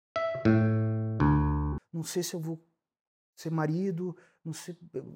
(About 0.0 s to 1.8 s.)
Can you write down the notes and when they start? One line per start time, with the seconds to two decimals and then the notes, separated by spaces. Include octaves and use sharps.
0.16 E5
0.45 A2
1.20 D2